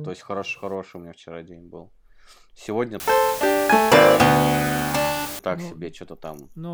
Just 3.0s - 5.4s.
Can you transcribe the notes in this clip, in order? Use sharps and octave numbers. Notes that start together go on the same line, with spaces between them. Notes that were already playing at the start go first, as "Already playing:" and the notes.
A4 C5
D4 G4
A3 G#5
G#1 A#3 C4 B4 D5
D2 B3
D4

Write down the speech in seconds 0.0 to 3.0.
То есть хороший, хороший у меня вчера день был. Сегодня